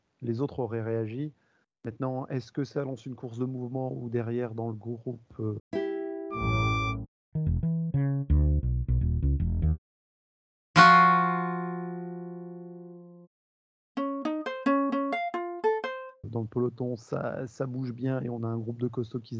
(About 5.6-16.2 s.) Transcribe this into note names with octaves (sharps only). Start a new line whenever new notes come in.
E4 G4
A1 F#2 A2 D6
D#3
E1
E3
C#3
D2
B1
B1
D#1
C#2
E1
D#2
F3 F4 F#4
C#4
D#4
C5
C#4
C#4
F5
F4
A4
C5